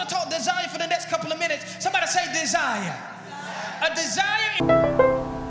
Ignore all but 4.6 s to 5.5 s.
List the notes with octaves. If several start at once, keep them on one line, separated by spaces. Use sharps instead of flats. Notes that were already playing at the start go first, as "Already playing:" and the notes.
Already playing: D2 C3 E3
E5
D5
C5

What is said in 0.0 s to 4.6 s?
to talk desire for the next couple of minutes. Somebody say desire. A desire